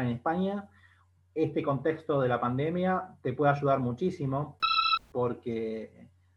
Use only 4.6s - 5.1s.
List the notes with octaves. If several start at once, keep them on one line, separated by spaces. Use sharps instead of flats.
E6